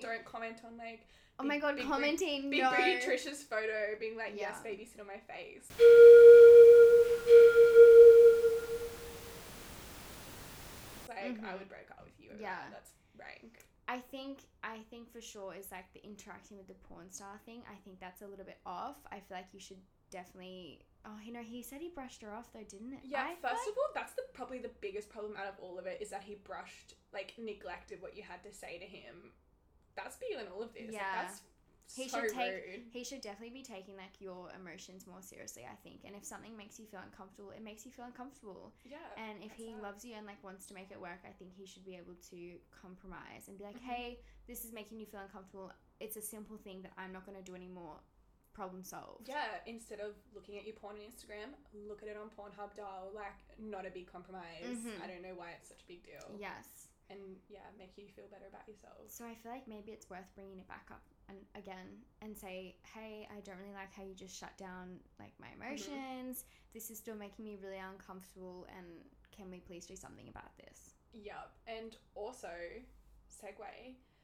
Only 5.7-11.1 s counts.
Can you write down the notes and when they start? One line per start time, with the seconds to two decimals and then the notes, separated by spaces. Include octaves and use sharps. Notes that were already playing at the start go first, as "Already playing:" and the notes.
5.79 A#4
7.28 A#4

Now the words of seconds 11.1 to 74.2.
Like, I Mhm. would break up with you. Yeah. that. that's rank. I think I think for sure is like the interacting with the porn star thing. I think that's a little bit off. I feel like you should definitely. Oh, you know, he said he brushed her off though, didn't it? Yeah, I first feel of all, that's the probably the biggest problem out of all of it is that he brushed, like, neglected what you had to say to him. That's beyond all of this. Yeah. Like, that's He so should take- rude. he should definitely be taking like your emotions more seriously. I think, and if something makes you feel uncomfortable, it makes you feel uncomfortable. Yeah. And if he that. loves you and like wants to make it work, I think he should be able to compromise and be like, Mhm. "Hey, this is making you feel uncomfortable. It's a simple thing that I'm not going to do anymore. Problem solved." Yeah, instead of looking at your porn on Instagram, look at it on Pornhub doll. Like, not a big compromise. Mhm. I don't know why it's such a big deal. Yes. And yeah, make you feel better about yourself. So I feel like maybe it's worth bringing it back up and again and say, "Hey, I don't really like how you just shut down like my Mm-hmm. emotions. This is still making me really uncomfortable and can we please do something about this?" Yep. And also, segue,